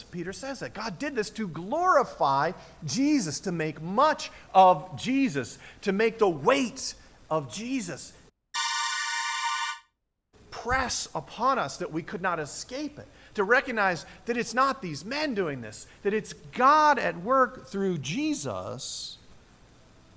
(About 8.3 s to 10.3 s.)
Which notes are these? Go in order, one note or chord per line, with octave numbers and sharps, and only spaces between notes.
A#5 C6 D6 F#6 A6 A#6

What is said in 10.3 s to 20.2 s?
press upon us that we could not escape it. To recognize that it's not these men doing this, that it's God at work through Jesus,